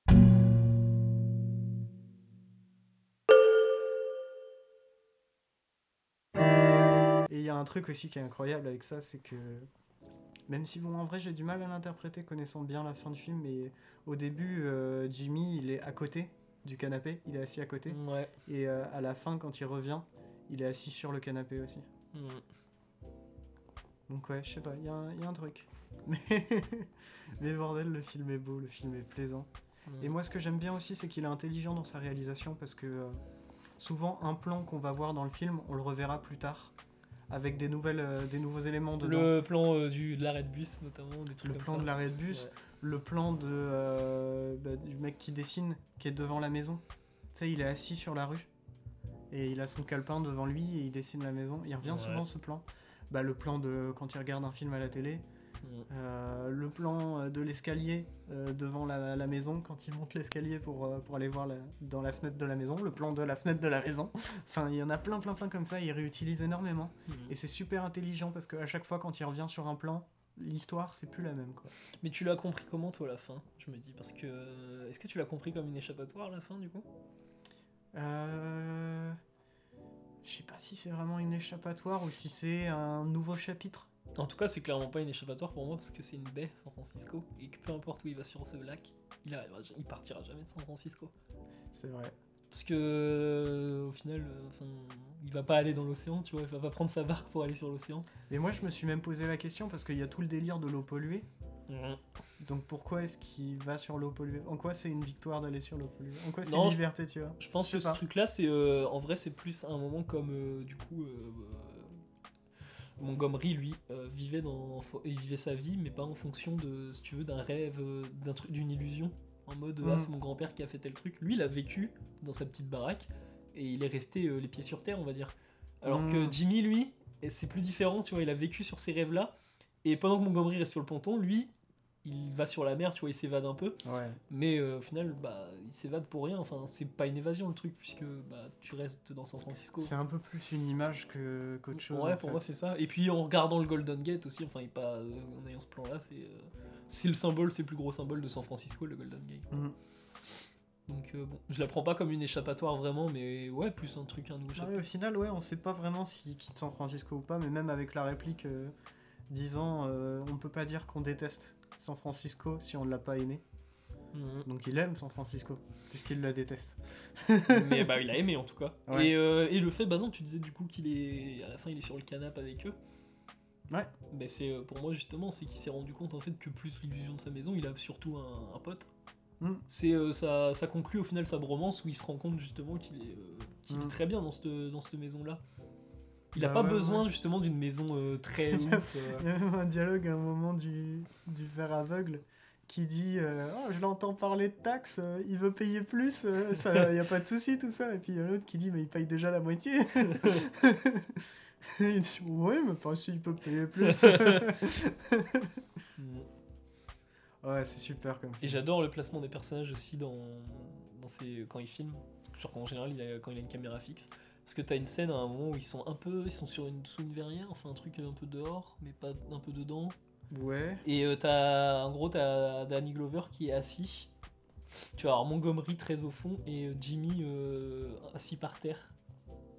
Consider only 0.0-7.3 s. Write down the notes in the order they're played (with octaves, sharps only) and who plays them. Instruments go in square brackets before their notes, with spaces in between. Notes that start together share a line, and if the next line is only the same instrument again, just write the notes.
[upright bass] A#2 F#3
[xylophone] A4 C5
[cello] D#3 [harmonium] E4 G4 D5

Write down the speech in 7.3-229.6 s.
Et il y a un truc aussi qui est incroyable avec ça, c'est que même si bon en vrai j'ai du mal à l'interpréter connaissant bien la fin du film, mais au début euh, Jimmy il est à côté du canapé, il est assis à côté, Ouais. et euh, à la fin quand il revient, il est assis sur le canapé aussi. Mm. Donc ouais, je sais pas, il y, a un- y a un truc. Mais... Mais bordel, le film est beau, le film est plaisant. Et moi, ce que j'aime bien aussi, c'est qu'il est intelligent dans sa réalisation parce que euh, souvent, un plan qu'on va voir dans le film, on le reverra plus tard avec des, nouvelles, euh, des nouveaux éléments dedans. Le plan euh, du, de l'arrêt de bus, notamment, des trucs Le comme plan ça. de l'arrêt de bus, Ouais. le plan de, bah, du mec qui dessine, qui est devant la maison. Tu sais, il est assis sur la rue et il a son calepin devant lui et il dessine la maison. Il revient Ouais. souvent ce plan. Bah, le plan de quand il regarde un film à la télé, Mm. euh, le plan euh, de l'escalier euh, devant la, la maison quand il monte l'escalier pour, euh, pour aller voir la- dans la fenêtre de la maison, le plan de la fenêtre de la maison. Enfin, il y en a plein, plein, plein comme ça. Il réutilise énormément. Mm. Et c'est super intelligent parce qu'à chaque fois, quand il revient sur un plan, l'histoire, c'est plus la même. Quoi. Mais tu l'as compris comment, toi, la fin? Je me dis, parce que. Est-ce que tu l'as compris comme une échappatoire, la fin, du coup? Euh... Je sais pas si c'est vraiment une échappatoire ou si c'est un nouveau chapitre. En tout cas, c'est clairement pas une échappatoire pour moi, parce que c'est une baie, San Francisco, et que peu importe où il va sur ce lac, il, arrivera, il partira jamais de San Francisco. C'est vrai. Parce que, euh, au final, euh, enfin, il va pas aller dans l'océan, tu vois, il va pas prendre sa barque pour aller sur l'océan. Mais moi, je me suis même posé la question parce qu'il y a tout le délire de l'eau polluée. Mhm. Donc pourquoi est-ce qu'il va sur l'eau polluée? En quoi c'est une victoire d'aller sur l'eau polluée? En quoi c'est une liberté, tu vois? Je pense que ce truc-là, c'est euh, en vrai, c'est plus un moment comme euh, du coup euh, Montgomery, lui, vivait dans, il vivait sa vie, mais pas en fonction de, si tu veux, d'un rêve, d'un truc, d'une illusion. En mode, Mm. ah, c'est mon grand-père qui a fait tel truc. Lui, il a vécu dans sa petite baraque et il est resté les pieds sur terre, on va dire. Alors Mm. que Jimmy, lui, c'est plus différent, tu vois, il a vécu sur ces rêves-là. Et pendant que Montgomery reste sur le ponton, lui, il va sur la mer, tu vois, il s'évade un peu. Ouais. Mais euh, au final, bah, il s'évade pour rien. Enfin, c'est pas une évasion le truc, puisque bah, tu restes dans San Francisco. C'est un peu plus une image que qu'autre chose. ouais, en pour fait. moi, c'est ça. Et puis en regardant le Golden Gate aussi, enfin, il pas, euh, en ayant ce plan-là, c'est euh, c'est le symbole, c'est le plus gros symbole de San Francisco, le Golden Gate. Mhm. Donc bon, je la prends pas comme une échappatoire vraiment, mais ouais, plus un truc, un nouveau chapitre. au final, ouais, on sait pas vraiment s'il quitte San Francisco ou pas, mais même avec la réplique disant on peut pas dire qu'on déteste San Francisco si on ne l'a pas aimé. Mhm. Donc il aime San Francisco, puisqu'il la déteste. mais bah, il a aimé en tout cas. Ouais. Et, euh, et le fait, bah non, tu disais du coup qu'il est, à la fin, il est sur le canapé avec eux. Ouais. Ben c'est euh, pour moi justement, c'est qu'il s'est rendu compte en fait que plus l'illusion de sa maison, il a surtout un, un pote. Mm. C'est euh, ça, ça conclut au final sa bromance où il se rend compte justement qu'il est, euh, qu'il est très bien dans cette, dans cette maison là. Il a Bah pas ouais, besoin ouais. justement d'une maison euh, très ouf. euh. Il y a même un dialogue à un moment du, du verre aveugle qui dit euh, Oh, Je l'entends parler de taxes, euh, il veut payer plus, euh, il n'y a pas de souci, tout ça. Et puis il y a l'autre qui dit Mais il paye déjà la moitié. Il dit Ouais, mais pas si il peut payer plus. Mm. ouais, c'est super comme Et j'adore le placement des personnages aussi dans, dans ses, quand il filme. Genre en général, il a- quand il a une caméra fixe. Parce que t'as une scène à un moment où ils sont un peu, ils sont sur une, sous une verrière, enfin un truc un peu dehors, mais pas un peu dedans. Ouais. Et euh, t'as, en gros, t'as Danny Glover qui est assis. Tu vas avoir Montgomery très au fond et euh, Jimmy euh, assis par terre.